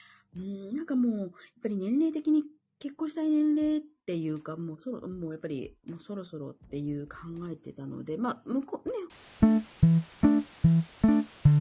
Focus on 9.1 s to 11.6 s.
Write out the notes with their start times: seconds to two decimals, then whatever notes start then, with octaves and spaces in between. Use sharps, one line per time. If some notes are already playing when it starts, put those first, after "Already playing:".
9.42 A3 D4
9.82 E3
10.23 A3 D4
10.64 E3
11.04 A3 D4
11.45 D3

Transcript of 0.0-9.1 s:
うん、なんかもう、やっぱり年齢的に結婚したい年齢っていうか、もうそろ、もうやっぱり、もうそろそろっていう考えてたので、まあ、向こう、ね、